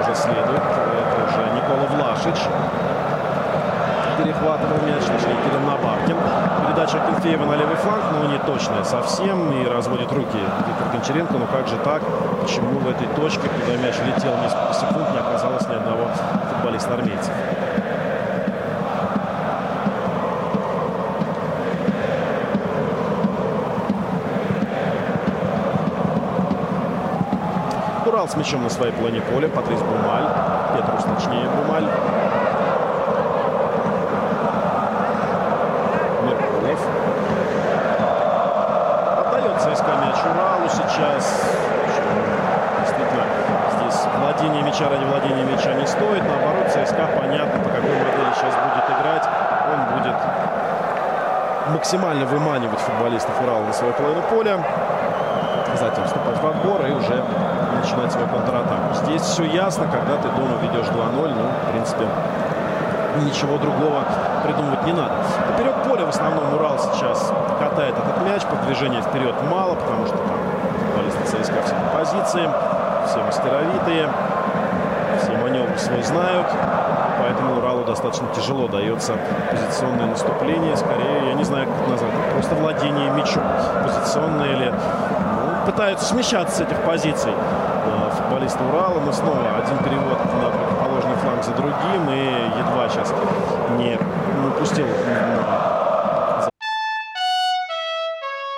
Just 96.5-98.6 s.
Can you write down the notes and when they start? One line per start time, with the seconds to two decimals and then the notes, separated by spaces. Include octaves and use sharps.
96.62 A5
97.16 F#5
97.69 E5
98.22 C#5